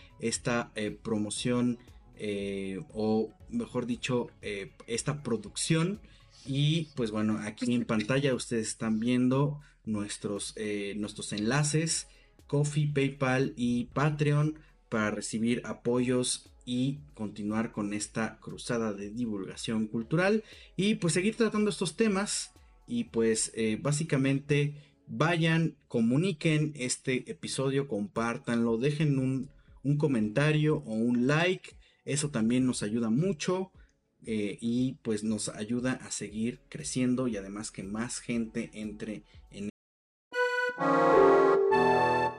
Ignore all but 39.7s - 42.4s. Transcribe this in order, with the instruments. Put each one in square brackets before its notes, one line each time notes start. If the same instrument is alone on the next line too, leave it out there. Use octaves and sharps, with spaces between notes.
[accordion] B4 F#6
D#3 F3 C#4
[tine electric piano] G4 A4
[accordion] E2 B2 A5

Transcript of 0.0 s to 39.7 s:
esta eh, promoción o mejor dicho esta producción y pues bueno aquí en pantalla ustedes están viendo nuestros, nuestros enlaces Coffee, PayPal y Patreon para recibir apoyos y continuar con esta cruzada de divulgación cultural. Y pues seguir tratando estos temas y pues eh, básicamente vayan, comuniquen este episodio, compártanlo, dejen un, comentario o un like, eso también nos ayuda mucho eh, y pues nos ayuda a seguir creciendo y además que más gente entre en